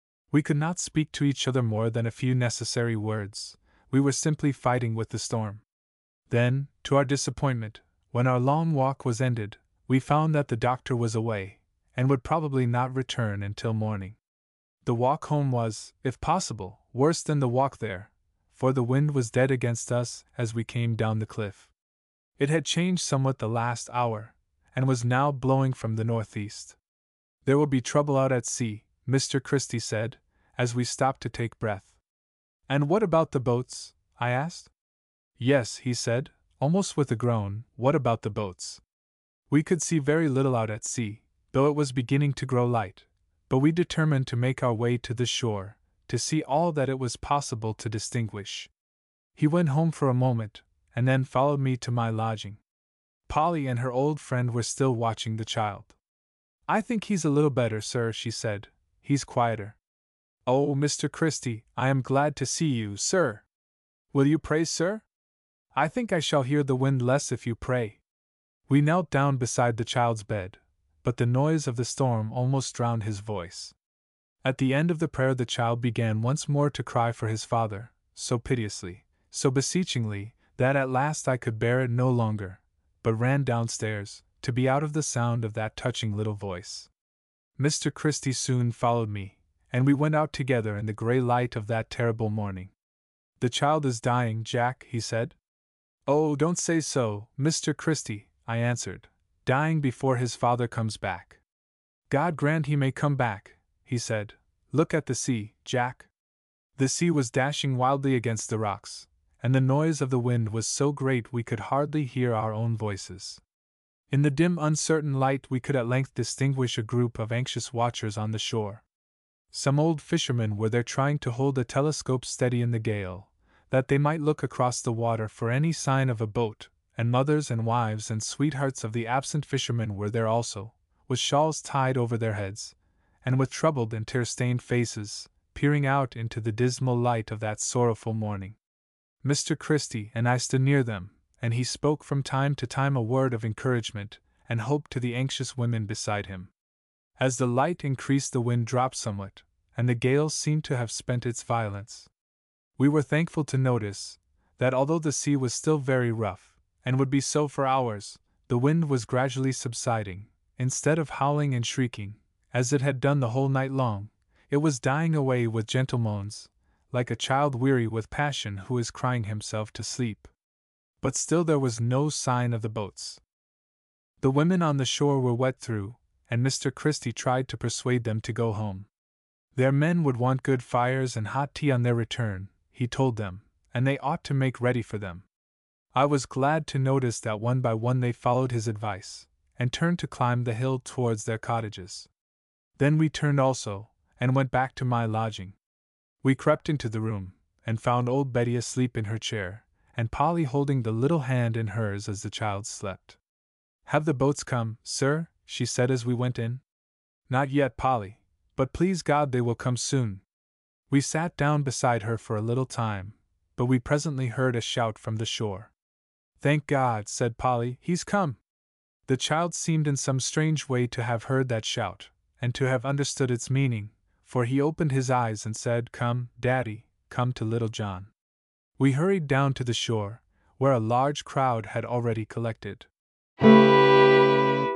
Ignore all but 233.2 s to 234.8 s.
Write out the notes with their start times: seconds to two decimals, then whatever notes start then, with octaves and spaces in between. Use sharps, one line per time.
233.41 C#3 A3 E4 G4 B4